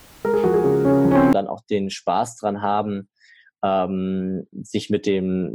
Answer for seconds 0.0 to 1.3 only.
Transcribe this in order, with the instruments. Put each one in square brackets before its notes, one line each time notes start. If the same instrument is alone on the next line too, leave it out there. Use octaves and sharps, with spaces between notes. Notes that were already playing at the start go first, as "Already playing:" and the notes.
[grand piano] G#3 A#4
G#4
F3 F#4
G#4
C#3
C#3 C#4
F3
C#4
C4